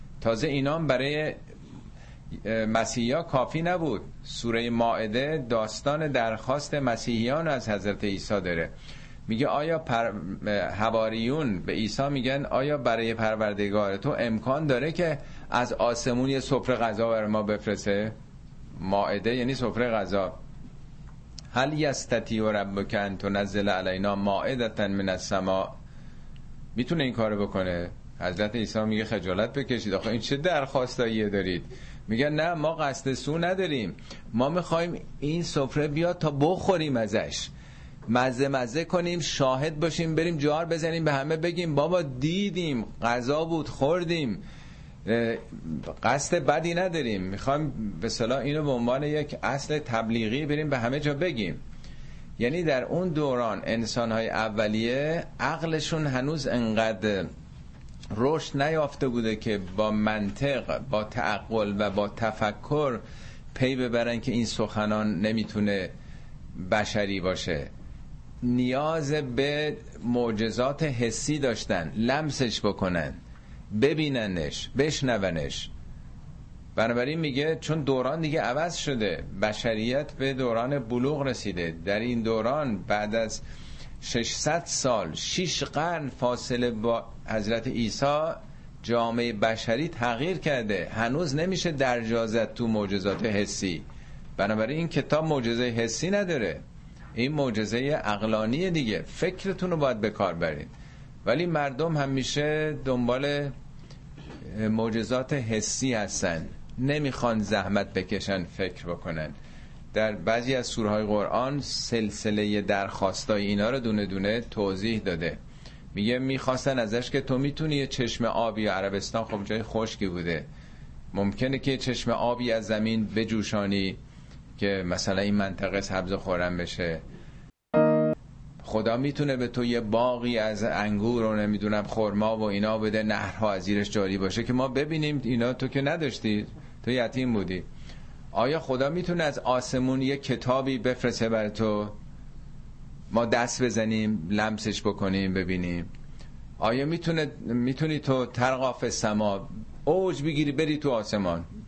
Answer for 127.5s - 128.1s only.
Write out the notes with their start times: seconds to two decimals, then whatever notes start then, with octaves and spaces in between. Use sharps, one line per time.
127.74 D#3 A#3 D#5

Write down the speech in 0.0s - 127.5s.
تازه اینام برای مسیحیا کافی نبود. سوره ماعده داستان درخواست مسیحیان از حضرت عیسی داره. میگه آیا پر... هواریون به عیسی میگن آیا برای پروردگار تو امکان داره که از آسمون یه سفره غذا بر ما بفرسه ماعده یعنی سفره غذا. هل یستتی و ربک ان تنزل علینا مائدتا من السماء؟ می‌تونه این کارو بکنه. حضرت عیسی میگه خجالت بکشید. آخه این چه درخواستایی دارید؟ میگه نه ما قصد سو نداریم. ما می‌خوایم این سفره بیاد تا بخوریم ازش. مزه مزه کنیم شاهد باشیم بریم جار بزنیم به همه بگیم بابا دیدیم غذا بود خوردیم. قصد بدی نداریم. می‌خوایم به صلاح اینو به عنوان یک اصل تبلیغی بریم به همه جا بگیم. یعنی در اون دوران انسانهای اولیه عقلشون هنوز انقدر رشد نیافته بوده که با منطق با تعقل و با تفکر پی ببرن که این سخنان نمی‌تونه بشری باشه. نیاز به معجزات حسی داشتن لمسش بکنن. ببیننش بشنونش. بنابراین میگه چون دوران دیگه عوض شده بشریت به دوران بلوغ رسیده. در این دوران بعد از 600 سال 6 قرن فاصله با حضرت عیسی جامعه بشری تغییر کرده. هنوز نمیشه درجازت تو معجزات حسی. بنابراین این کتاب معجزه حسی نداره. این معجزه اقلانی دیگه. فکرتون رو باید به کار برید. ولی مردم همیشه دنبال معجزات حسی هستن. نمی‌خوان زحمت بکشن فکر بکنن. در بعضی از سورهای قرآن سلسله درخواستای اینا رو دونه دونه توضیح داده. میگه می‌خواستن ازش که تو می‌تونی یه چشم آبی عربستان خب جای خشکی بوده. ممکنه که چشم آبی از زمین بجوشانی که مثلا این منطقه سبز خورم بشه.